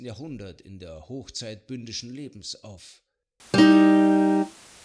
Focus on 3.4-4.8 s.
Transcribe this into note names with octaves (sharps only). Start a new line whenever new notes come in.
G3 D#4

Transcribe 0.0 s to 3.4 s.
Jahrhunderts in der Hochzeit bündischen Lebens auf.